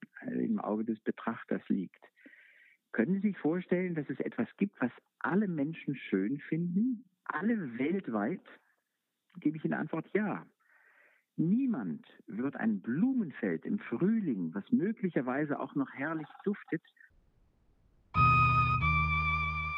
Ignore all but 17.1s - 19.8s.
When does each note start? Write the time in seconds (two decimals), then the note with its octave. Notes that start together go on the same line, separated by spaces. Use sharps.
18.15 F#1 D#2 B2 D#6
18.82 D#2 D6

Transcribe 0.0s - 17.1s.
äh, im Auge des Betrachters liegt. Können Sie sich vorstellen, dass es etwas gibt, was alle Menschen schön finden, alle weltweit? Gebe ich Ihnen Antwort ja. Niemand wird ein Blumenfeld im Frühling, was möglicherweise auch noch herrlich duftet,